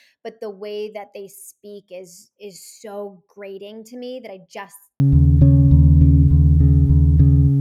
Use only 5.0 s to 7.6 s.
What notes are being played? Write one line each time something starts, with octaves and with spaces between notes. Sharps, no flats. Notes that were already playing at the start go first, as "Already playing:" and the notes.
Already playing: C#3
D#2
C#3 C#4
D#2
C#3
D#2
C#3
D#2
C#3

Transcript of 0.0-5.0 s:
but the way that they speak is is so grating to me that I just